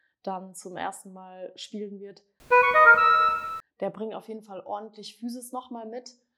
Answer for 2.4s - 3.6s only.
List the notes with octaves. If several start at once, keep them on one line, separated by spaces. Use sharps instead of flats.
B4
C#6
D#5
A#4
E6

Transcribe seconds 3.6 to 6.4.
Der bringt auf jeden Fall ordentlich Physis nochmal mit.